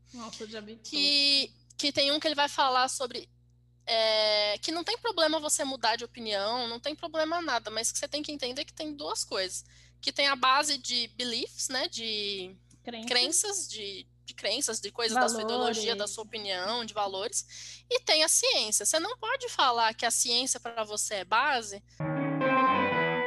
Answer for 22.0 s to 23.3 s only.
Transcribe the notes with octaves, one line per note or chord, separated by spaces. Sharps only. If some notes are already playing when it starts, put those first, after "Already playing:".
Already playing: D#3 C#5
C#4
C4 C5
C5
G2
B4
E2 B4